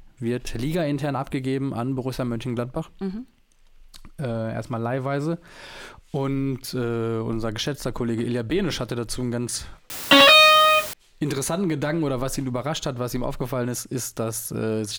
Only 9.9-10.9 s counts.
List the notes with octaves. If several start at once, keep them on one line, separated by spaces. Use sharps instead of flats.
C#4
C#5
D#5